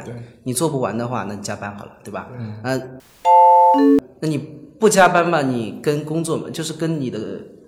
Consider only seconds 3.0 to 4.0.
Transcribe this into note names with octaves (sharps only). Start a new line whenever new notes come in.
C5 F5 A5
C#4 A4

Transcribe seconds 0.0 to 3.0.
对，你做不完的话，那你加班好了，对吧？嗯。啊，